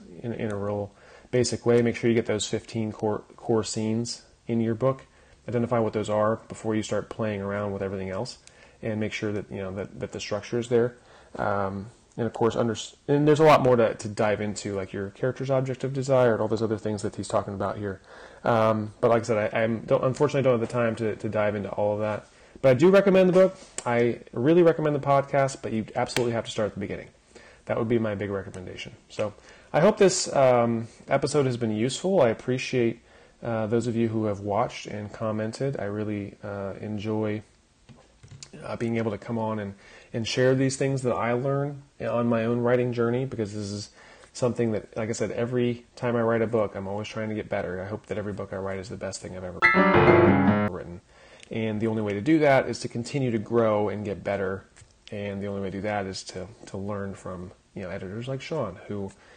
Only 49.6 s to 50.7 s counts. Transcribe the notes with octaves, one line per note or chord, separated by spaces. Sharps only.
E6 G#6 A6 B6 C7
F#3 G3 D4
G1 C2 A#2 D3
G1 B2 F3 E4 C7
G2 C#3
G#2